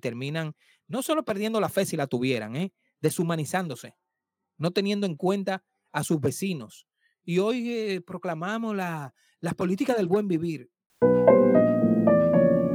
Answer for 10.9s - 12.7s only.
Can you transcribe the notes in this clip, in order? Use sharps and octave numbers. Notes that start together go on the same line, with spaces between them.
B1 B4
A#2 G3 B3 C5
A#1 D#5
A2 F3 A#3
E2 D5
C#3 F3 A#3 C#5